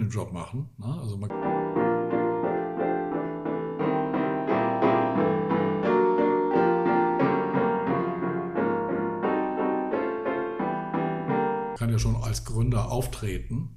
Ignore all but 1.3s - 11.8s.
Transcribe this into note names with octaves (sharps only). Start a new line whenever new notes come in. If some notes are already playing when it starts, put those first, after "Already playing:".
Already playing: E3 G3 A#3 D4 G4
E3 G3 A#3 D4 G4
A#2 F3 A#3 D4 F4
A#2 F3 A#3 D4 F4
F3 A3 D4 G4 C5
F3 A3 D4 G4 C5
E3 A3 D4
E3 A3 D4
D#3 G3 C4 E4
D#3 G3 C4 E4
A#2 G3 C4 E4 G#4
A#2 G3 C4 E4 G#4
G2 E3 A3
G2 E3 A3
F#3 A#3 D4
F#3 A#3 D4
F3 A#3 D4 G4
F3 A#3 D4 G4
F#2 D3 G3 A#3 C#4
F#2 D3 G3 A#3 C#4
F#2 C#3 F3
F#2 C#3 F3
G#2 F3 A#3 C#4
G#2 F3 A#3 C#4
G3 C4 D#4 F#4 A4
G3 C4 D#4 F#4 A4
A3 C#4 F4 A4 C5
A3 C#4 F4 A4 C5
E3 G3 B3
E3 G3 B3
D3 G3 A#3